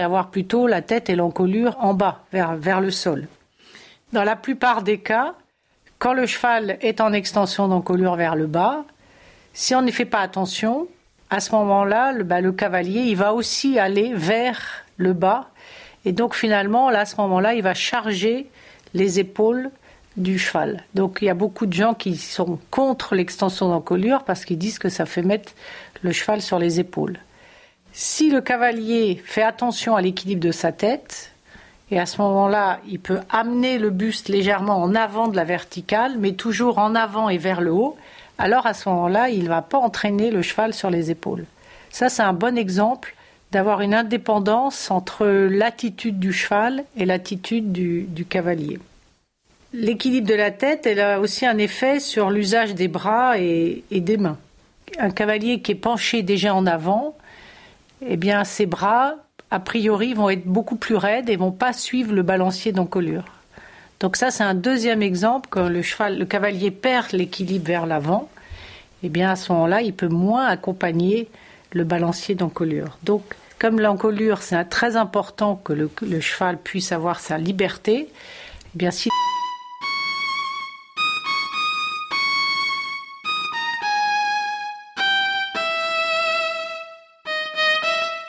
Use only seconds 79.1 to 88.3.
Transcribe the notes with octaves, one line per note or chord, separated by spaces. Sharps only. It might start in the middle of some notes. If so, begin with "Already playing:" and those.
Already playing: B5
C#6
D#6
C#6
D#6
C#6
D#6
A#5
G#5
G5
E5
D#5
D#5
E5